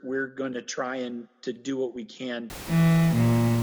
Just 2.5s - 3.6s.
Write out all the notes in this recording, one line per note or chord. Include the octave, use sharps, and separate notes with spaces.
E3
A#2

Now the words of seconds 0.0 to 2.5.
we're going to try and to do what we can